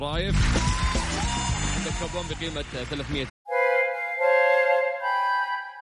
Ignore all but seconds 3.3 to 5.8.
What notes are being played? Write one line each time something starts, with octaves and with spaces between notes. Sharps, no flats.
B4 C5 F5 G#5
F5
C5 C#5 F5 A5
G5 G#5 B5 G6